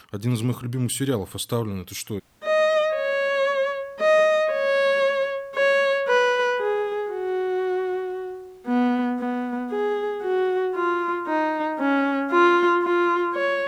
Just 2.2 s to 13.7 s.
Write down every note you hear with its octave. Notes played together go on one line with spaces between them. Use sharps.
D#5
C#5
D#5
C#5
C#5
B4
G#4
F#4
B3
B3
G#4
F#4
F4
D#4
C#4
F4
F4
C#5